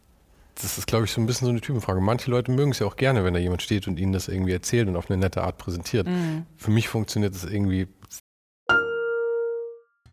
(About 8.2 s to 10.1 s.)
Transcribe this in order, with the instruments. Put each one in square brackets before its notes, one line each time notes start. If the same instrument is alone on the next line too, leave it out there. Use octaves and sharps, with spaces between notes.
[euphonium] A#4 [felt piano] F6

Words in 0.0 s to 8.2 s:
das ist, glaube ich, so ein bisschen so eine Typenfrage. Manche Leute mögen es ja auch gerne, wenn da jemand steht und ihnen das irgendwie erzählt und auf eine nette Art präsentiert. Mhm. Für mich funktioniert das irgendwie